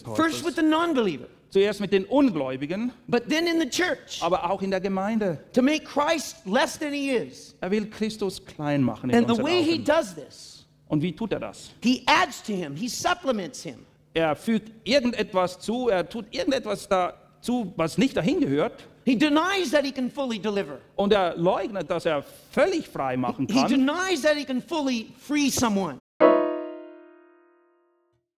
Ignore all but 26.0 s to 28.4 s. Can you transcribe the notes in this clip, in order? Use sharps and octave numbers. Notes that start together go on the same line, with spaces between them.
D#4 F4 B4 C#5 E5